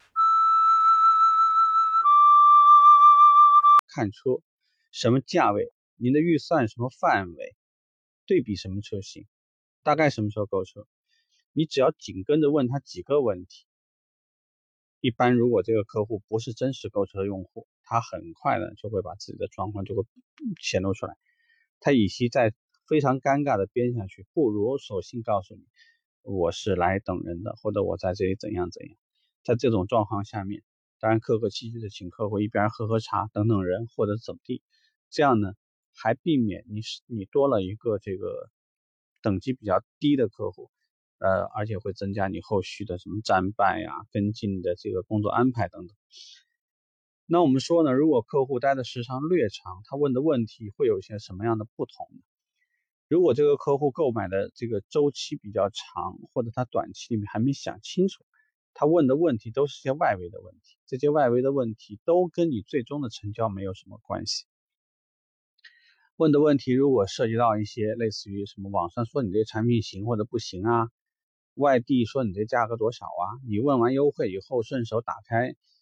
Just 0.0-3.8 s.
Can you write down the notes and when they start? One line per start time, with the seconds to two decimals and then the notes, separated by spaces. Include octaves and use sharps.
0.16 E6
2.03 D6
3.62 D6